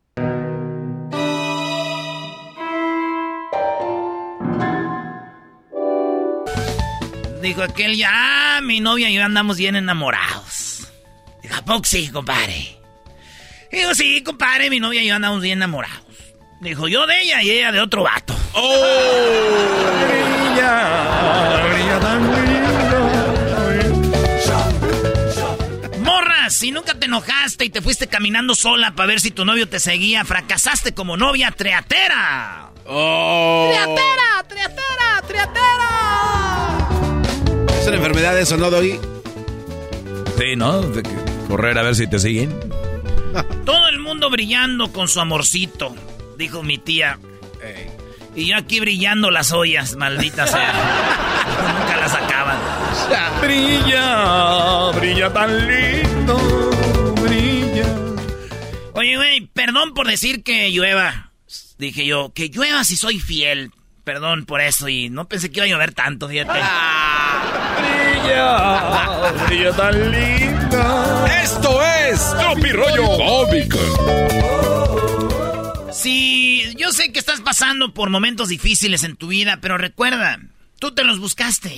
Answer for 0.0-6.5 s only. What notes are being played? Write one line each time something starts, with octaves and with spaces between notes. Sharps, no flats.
B2 D#3
D4 G4 E5 B5 D#6
E4 C6
D5 G5 A#5
F4 A5
A#1 B2
E3 G4 F#5 C6 G#6 A6
D4 E4 F#4 G4 B4 D5